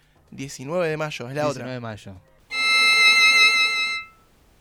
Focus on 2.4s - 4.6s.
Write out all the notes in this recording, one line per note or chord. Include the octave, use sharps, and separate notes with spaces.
E6 C7